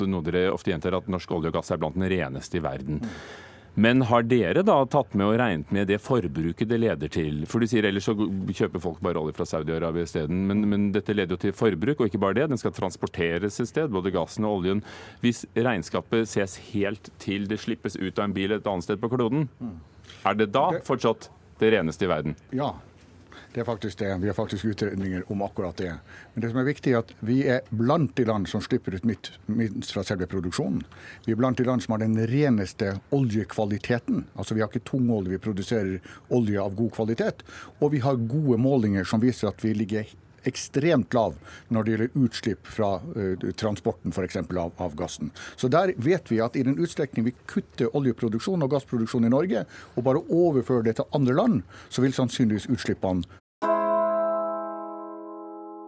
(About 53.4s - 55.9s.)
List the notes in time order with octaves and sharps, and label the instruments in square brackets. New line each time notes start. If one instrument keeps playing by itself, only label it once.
[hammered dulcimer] G#3 E4 C5 E5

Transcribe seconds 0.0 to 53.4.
noe dere ofte gjentar, at norsk olje og gass er blant den reneste i verden. Men har dere da tatt med og regnet med det forbruket det leder til? For du sier ellers så kjøper folk bare olje fra Saudi-Arabia isteden. Men, men dette leder jo til forbruk, og ikke bare det. Den skal transporteres et sted, både gassen og oljen. Hvis regnskapet ses helt til det slippes ut av en bil et annet sted på kloden, er det da fortsatt det reneste i verden? Ja, det er faktisk det. Vi har faktisk utredninger om akkurat det. Men det som er viktig er at vi er blant de land som slipper ut minst fra selve produksjonen. Vi er blant de land som har den reneste oljekvaliteten. Altså Vi har ikke tungolje, vi produserer olje av god kvalitet. Og vi har gode målinger som viser at vi ligger ekstremt lav når det gjelder utslipp fra uh, transporten f.eks. Av, av gassen. Så der vet vi at i den utstrekning vi kutter oljeproduksjon og gassproduksjon i Norge, og bare overfører det til andre land, så vil sannsynligvis utslippene